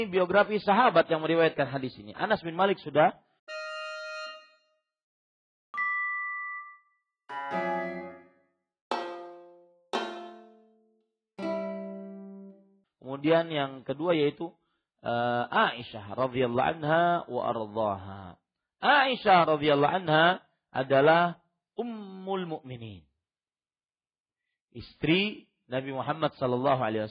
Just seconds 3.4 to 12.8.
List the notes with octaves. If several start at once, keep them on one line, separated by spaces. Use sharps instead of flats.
D#5 D#6 F6
D6 B6
C#3 B5
F2 F#3 G#4 D5 E5
F3
A3 F4
G3 E4